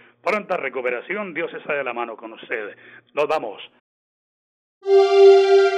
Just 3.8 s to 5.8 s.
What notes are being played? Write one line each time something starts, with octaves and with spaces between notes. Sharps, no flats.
G4 F5